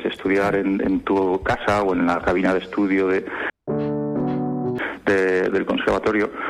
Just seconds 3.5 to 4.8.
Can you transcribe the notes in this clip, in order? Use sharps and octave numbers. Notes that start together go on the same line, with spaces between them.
D3 A3 D4
D3 F#3 B3
B2